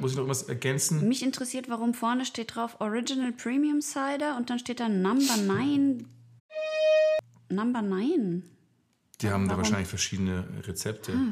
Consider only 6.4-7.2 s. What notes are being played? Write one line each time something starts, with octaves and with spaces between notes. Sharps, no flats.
D#5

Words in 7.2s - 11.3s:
Number 9. Die haben da Warum? wahrscheinlich verschiedene Rezepte.